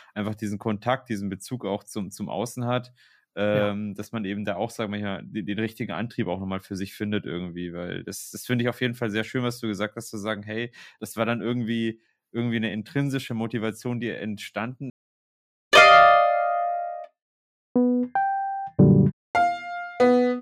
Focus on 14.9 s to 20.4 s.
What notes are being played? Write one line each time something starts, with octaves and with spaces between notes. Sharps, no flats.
D5 D#5 F5
B3
G5
F#2 A#2 D3 F#3 G3
F5
B3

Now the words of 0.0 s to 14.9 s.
einfach diesen Kontakt, diesen Bezug auch zum, zum Außen hat. Ähm, ja. dass man eben da auch, sagen wir mal, den, den richtigen Antrieb auch nochmal für sich findet irgendwie, weil das, das finde ich auf jeden Fall sehr schön, was du gesagt hast, zu sagen, hey, das war dann irgendwie irgendwie eine intrinsische Motivation, die entstanden